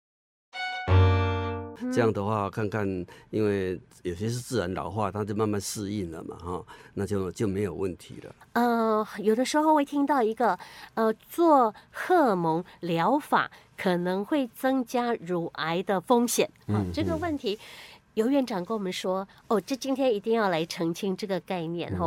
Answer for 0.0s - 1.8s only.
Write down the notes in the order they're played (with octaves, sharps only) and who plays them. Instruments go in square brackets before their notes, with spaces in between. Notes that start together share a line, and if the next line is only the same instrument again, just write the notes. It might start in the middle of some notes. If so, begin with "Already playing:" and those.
[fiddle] F#5
[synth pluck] F#2 [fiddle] A#3 D4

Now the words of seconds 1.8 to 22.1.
这样的话，看看，因为有些是自然老化，它就慢慢。适应了嘛，哈，那就就没有问题了。呃，有的时候会听到一个，呃，做荷尔蒙疗法可能会增加乳癌的风险。嗯，这个问题，尤院长跟我们说，哦，这今天一定要来澄清这个概念哈。